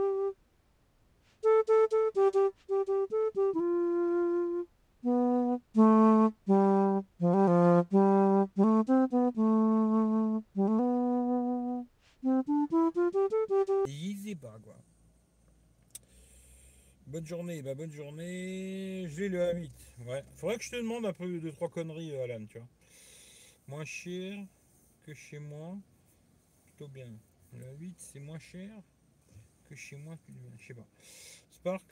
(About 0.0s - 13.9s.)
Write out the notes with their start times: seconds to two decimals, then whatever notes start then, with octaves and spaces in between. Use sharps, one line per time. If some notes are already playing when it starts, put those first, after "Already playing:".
Already playing: G4
1.44 A4
1.68 A4
1.91 A4
2.16 G4
2.34 G4
2.69 G4
2.87 G4
3.11 A4
3.36 G4
3.54 E4
3.60 F4
5.04 B3
5.75 A3
6.47 G3
7.20 F3
7.34 G3
7.47 F3
7.92 G3
8.57 G3
8.64 A3
8.88 C4
9.12 B3
9.36 A3
10.56 G3
10.68 A3
10.79 B3
12.23 C4
12.47 D4
12.71 E4
12.96 F4
13.14 G4
13.31 A4
13.49 G4
13.68 G4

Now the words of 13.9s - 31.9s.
je sais pas, quoi. Bonne journée, bah bonne journée. J'ai le A8. Ouais. Faudrait que je te demande un peu de trois conneries, euh, Alan, tu vois. Moins cher que chez moi. Plutôt bien. Le A8, c'est moins cher chez moi. Je sais pas. Spark,